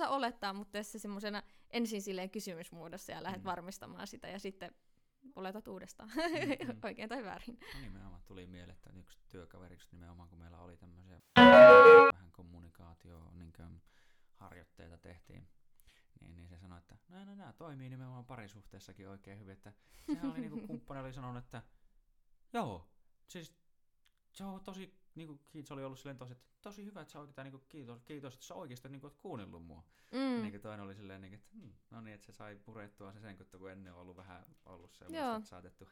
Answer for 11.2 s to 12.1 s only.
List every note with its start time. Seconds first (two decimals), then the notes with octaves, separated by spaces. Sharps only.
11.37 B3 C#5
11.52 C#4 D#5
11.68 B4
11.84 A#4